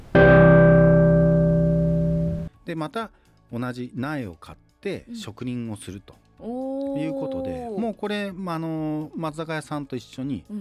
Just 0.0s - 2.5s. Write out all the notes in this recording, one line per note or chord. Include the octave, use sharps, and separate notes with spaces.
C2 E3 C4 G4 D5 G6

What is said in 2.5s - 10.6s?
でまた同じ苗を買ってうん。植林をするということで、もうこれ、まあ、あの松坂屋さんと一緒に